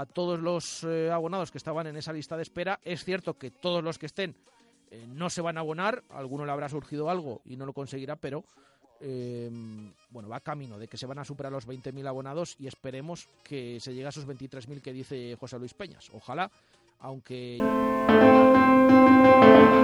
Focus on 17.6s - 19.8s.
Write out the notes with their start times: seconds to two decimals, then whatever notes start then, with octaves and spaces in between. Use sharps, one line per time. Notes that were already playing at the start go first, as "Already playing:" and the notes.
Already playing: A3 C4
18.09 A3
18.21 C4
18.54 C4
18.89 C4
19.06 C4
19.24 C4
19.42 A3
19.55 A3
19.59 C4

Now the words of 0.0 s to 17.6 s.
todos los eh, abonados que estaban en esa lista de espera. Es cierto que todos los que estén eh, no se van a abonar, alguno le habrá surgido algo y no lo conseguirá, pero bueno, va camino de que se van a superar los 20.000 abonados y esperemos que se llegue a esos 23.000 que dice José Luis Peñas. Ojalá, aunque